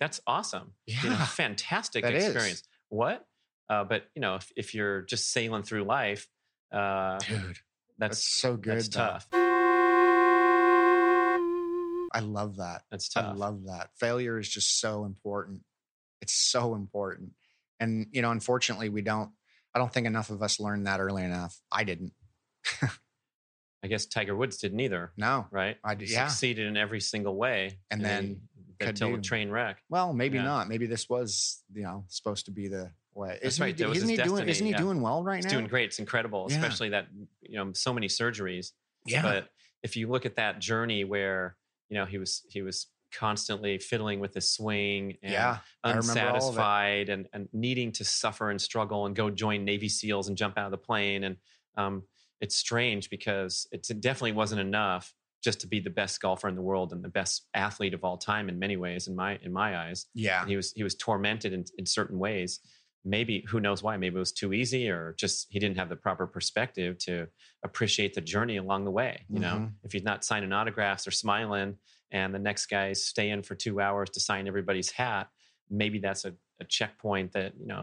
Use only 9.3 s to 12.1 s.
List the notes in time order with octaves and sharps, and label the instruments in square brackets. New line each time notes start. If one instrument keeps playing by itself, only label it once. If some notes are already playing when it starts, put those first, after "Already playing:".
[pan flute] F4 [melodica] F#4 C5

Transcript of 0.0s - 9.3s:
That's awesome. You know, Yeah. fantastic That is. experience. What? Uh, but, you know, if, if you're just sailing through life, uh, Dude, that's, that's so good. that's tough.